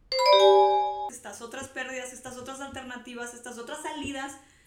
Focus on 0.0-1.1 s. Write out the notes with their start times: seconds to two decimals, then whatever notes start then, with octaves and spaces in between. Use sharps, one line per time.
0.12 C5
0.19 B5
0.26 D5
0.33 G4
0.40 G#5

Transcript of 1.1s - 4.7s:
estas otras pérdidas, estas otras alternativas, estas otras salidas,